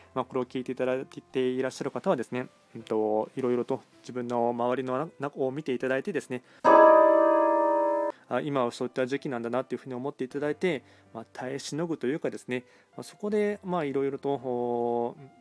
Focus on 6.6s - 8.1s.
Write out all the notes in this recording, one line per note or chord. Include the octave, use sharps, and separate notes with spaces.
D#4 E4 G#4 D5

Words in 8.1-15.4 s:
あ今はそういった時期なんだなというふうに思っていただいて、まあ、耐えしのぐというかですね、まあ、そこでまあいろいろと